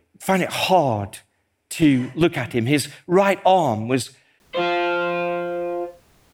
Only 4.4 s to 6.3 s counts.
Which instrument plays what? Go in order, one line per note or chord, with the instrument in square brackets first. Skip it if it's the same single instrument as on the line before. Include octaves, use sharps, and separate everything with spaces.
[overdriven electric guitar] F4 C5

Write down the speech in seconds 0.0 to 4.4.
found it hard to look at him. His right arm was,